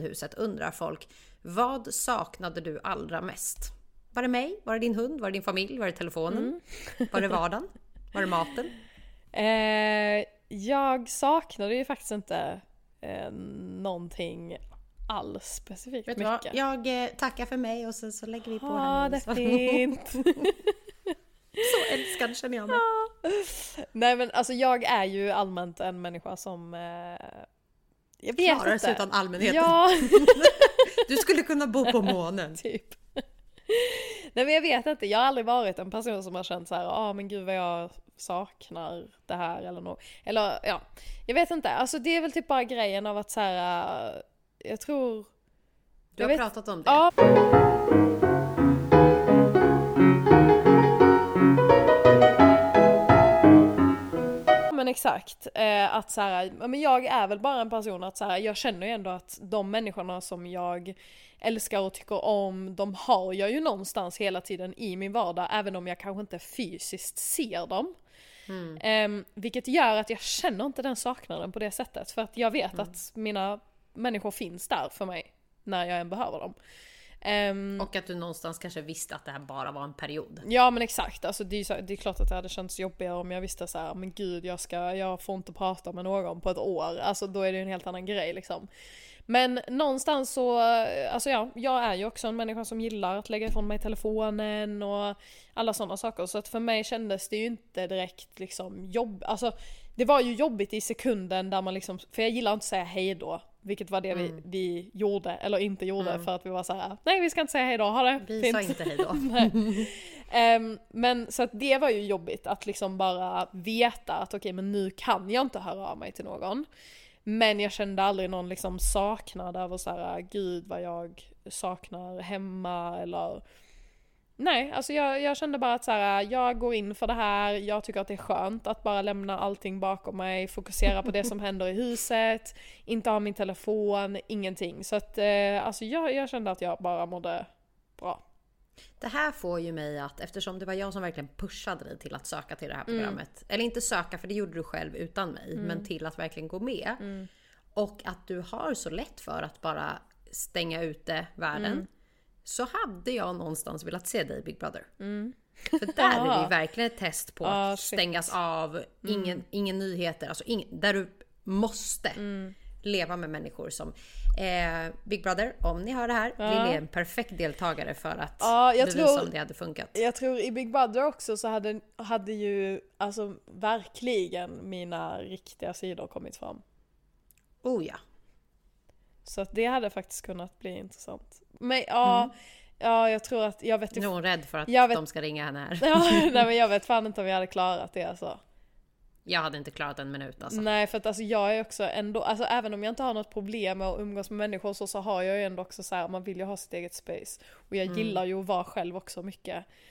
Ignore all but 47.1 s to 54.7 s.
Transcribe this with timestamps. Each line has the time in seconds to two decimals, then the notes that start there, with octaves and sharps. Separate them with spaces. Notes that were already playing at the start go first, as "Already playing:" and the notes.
47.18 B2 G#3 B3 A#4 C#5
47.36 G#4 B4
47.53 A#1 G#4
47.88 G#2 E3 A#3
48.22 F#1 F#4
48.57 E2 C#3
48.92 D#2 G#4 B4
49.27 C#3 G#3 B3
49.55 F#4
49.61 C#2 G#4
49.96 C#3 F#3
50.26 G#4
50.30 D#2 F#4 A#4
50.49 G#4
50.65 C#3 F#3 A#3 G#4
50.78 A#4
50.83 G#4
51.00 F#2 F#4 A#4
51.35 C#3 F#3
51.57 B4
51.69 B1 A#4 C#5
51.87 B4 D#5
52.05 B2 B4 D#5
52.08 A#3
52.21 D#5 F#5
52.39 F#2 E5 G#5
52.74 E3 G#3 B3 E5 G#5
53.09 A#1 E5 G#5
53.43 G#2 D#3 G#3
53.78 F#2
54.12 E3 B3
54.47 D#5 F#5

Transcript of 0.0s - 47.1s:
huset undrar folk, vad saknade du allra mest? Var det mig? Var det din hund? Var det din familj? Var det telefonen? Var det vardagen? Var det maten? Eh, jag saknade ju faktiskt inte eh, någonting alls specifikt Vet du vad? mycket. Jag eh, tackar för mig och sen så lägger vi på Ja, den. det är fint. Så älskad känner jag mig. Nej men alltså jag är ju allmänt en människa som... Eh, jag vet Klarar sig utan allmänheten. Ja, Du skulle kunna bo på månen. typ. Nej men jag vet inte, jag har aldrig varit en person som har känt så här, ja ah, men gud vad jag saknar det här eller något. Eller ja, jag vet inte. Alltså det är väl typ bara grejen av att så här, eh, jag tror... Du har vet- pratat om det. Ja